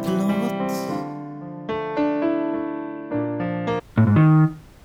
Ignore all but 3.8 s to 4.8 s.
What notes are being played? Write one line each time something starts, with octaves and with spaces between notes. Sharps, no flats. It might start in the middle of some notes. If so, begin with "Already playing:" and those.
A2
G#2
D#3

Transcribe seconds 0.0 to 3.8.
blott.